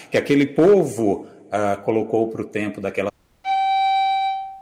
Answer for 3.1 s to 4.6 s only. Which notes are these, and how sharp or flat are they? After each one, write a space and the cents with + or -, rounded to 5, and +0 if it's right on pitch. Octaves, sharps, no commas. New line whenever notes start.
G5 -20